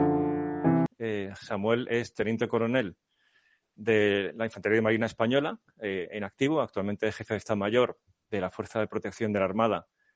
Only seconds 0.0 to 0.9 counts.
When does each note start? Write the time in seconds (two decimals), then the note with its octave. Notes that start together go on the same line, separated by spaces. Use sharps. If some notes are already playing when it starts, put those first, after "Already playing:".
Already playing: F#2 D3 F3
0.64 C3 E3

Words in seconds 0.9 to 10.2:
eh, Samuel es teniente coronel de la Infantería Marina Española eh, en activo, actualmente jefe de Estado Mayor de la Fuerza de Protección de la Armada